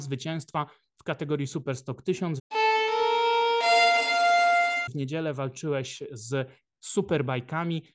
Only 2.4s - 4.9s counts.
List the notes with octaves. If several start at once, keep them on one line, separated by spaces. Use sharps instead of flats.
A4
A#4
F5
F5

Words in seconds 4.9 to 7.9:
W niedzielę walczyłeś z superbajkami,